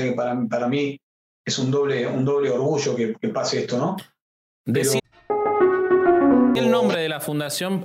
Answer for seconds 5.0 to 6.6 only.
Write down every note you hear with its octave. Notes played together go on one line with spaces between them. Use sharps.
G#4
G#4
F#4
F#4
F4
C#4
B3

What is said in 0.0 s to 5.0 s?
que para, para mí es un doble, un doble orgullo que, que pase esto, ¿no? Decí